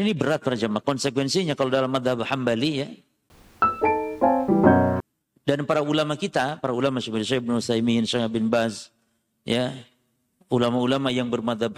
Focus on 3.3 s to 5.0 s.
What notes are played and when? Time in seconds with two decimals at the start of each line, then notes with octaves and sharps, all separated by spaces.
3.62 E6
3.81 D#4 A4 A5 D7
4.21 C4 C#5 F5 G#5 A5
4.48 E3 G3
4.64 F#2 B2 C#4 D#5 F#5 G6